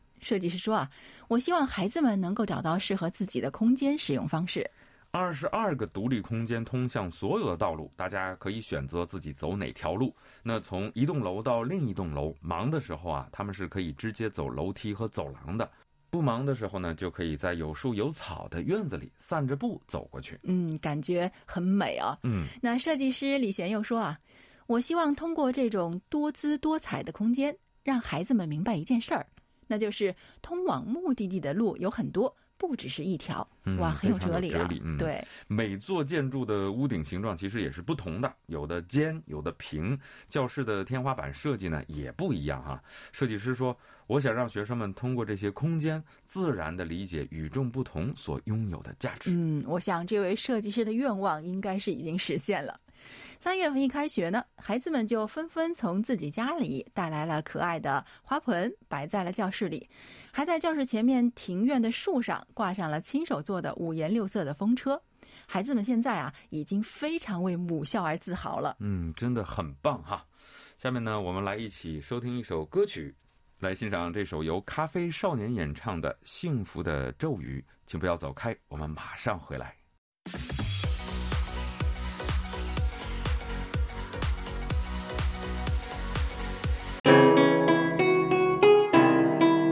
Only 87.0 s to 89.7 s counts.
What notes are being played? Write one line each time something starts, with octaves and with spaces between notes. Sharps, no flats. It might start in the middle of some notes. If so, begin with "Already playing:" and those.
C#2 C#3 E3 C4
C#4
E4
F#4
F#4
G#4
C2 C3 D#3 E4
E4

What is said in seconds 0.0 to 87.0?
设计师说啊，我希望孩子们能够找到适合自己的空间使用方式。二十二个独立空间通向所有的道路，大家可以选择自己走哪条路。那从一栋楼到另一栋楼，忙的时候啊，他们是可以直接走楼梯和走廊的；不忙的时候呢，就可以在有树有草的院子里散着步走过去。嗯，感觉很美啊。嗯，那设计师李贤又说啊，我希望通过这种多姿多彩的空间，让孩子们明白一件事儿，那就是通往目的地的路有很多。不只是一条，嗯哇，很有哲理啊！嗯对，每座建筑的屋顶形状其实也是不同的，有的尖，有的平。教室的天花板设计呢也不一样哈、设计师说，我想让学生们通过这些空间，自然的理解与众不同所拥有的价值。嗯，我想这位设计师的愿望应该是已经实现了。三月份一开学呢，孩子们就纷纷从自己家里带来了可爱的花盆，摆在了教室里，还在教室前面庭院的树上挂上了亲手做的五颜六色的风车。孩子们现在啊，已经非常为母校而自豪了。嗯，真的很棒哈。下面呢，我们来一起收听一首歌曲，来欣赏这首由咖啡少年演唱的《幸福的咒语》。请不要走开，我们马上回来。